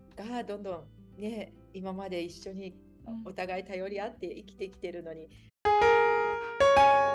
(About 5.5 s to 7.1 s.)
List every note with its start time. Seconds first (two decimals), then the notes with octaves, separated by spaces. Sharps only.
5.65 G#4
5.82 A#4
6.60 C#5
6.77 G#5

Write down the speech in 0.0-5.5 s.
がどんどんね今まで一緒にお互い頼り合って生きてきてるのに、うん、